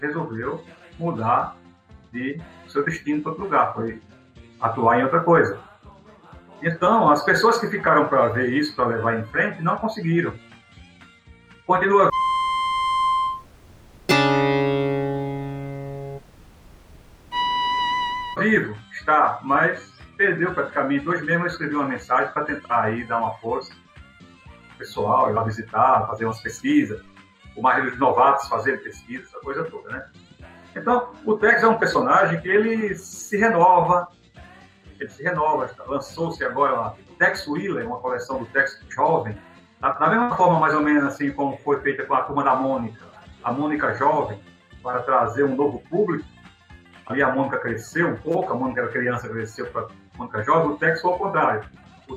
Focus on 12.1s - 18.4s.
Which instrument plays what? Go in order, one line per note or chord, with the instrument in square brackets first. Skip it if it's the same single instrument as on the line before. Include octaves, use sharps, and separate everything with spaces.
[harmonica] C6
[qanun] C#3 D4 G#4 A5
[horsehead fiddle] B5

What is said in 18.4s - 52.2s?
vivo, está, mas perdeu praticamente. Hoje mesmo eu escrevi uma mensagem para tentar aí dar uma força pessoal, ir lá visitar, fazer umas pesquisas, o mais dos novatos fazer pesquisa, essa coisa toda, né? Então, o Tex é um personagem que ele se renova, ele se renova. Lançou-se agora uma Tex Wheeler, uma coleção do Tex jovem, da, mesma forma, mais ou menos assim, como foi feita com a turma da Mônica, a Mônica jovem, para trazer um novo público. Ali a Mônica cresceu um pouco, a Mônica era criança, cresceu para a Mônica jovem. O Tex foi ao contrário. O